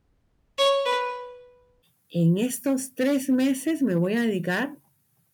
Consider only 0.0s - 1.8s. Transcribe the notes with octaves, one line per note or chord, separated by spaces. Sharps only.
C#5
B4